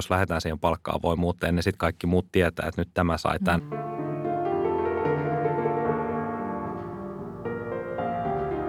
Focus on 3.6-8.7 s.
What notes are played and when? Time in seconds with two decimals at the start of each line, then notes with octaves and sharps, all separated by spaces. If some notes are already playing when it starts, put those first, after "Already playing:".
Already playing: D3
3.72 A3 F4
3.98 D3 D#4
4.24 A3 F4
4.45 G4
4.52 F2
4.65 A4
4.78 A3
4.85 A#4
4.97 A4
5.05 D3 A#4
5.25 F4
5.32 D3 A#4
5.45 A4
5.58 A#3
5.65 A4
5.77 A#4
5.85 D#2 A4
6.11 D#2
6.38 G3
6.65 A#1
6.91 G3
7.18 A#1
7.45 A#1 A#4
7.72 A#1 C5
7.98 A#1 F5
8.25 D2 G4
8.51 D#4 F4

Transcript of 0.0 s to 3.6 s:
jos lähdetään siihen palkkaan avoimuuteen, niin sitten kaikki muut tietää, että nyt tämä sai tämän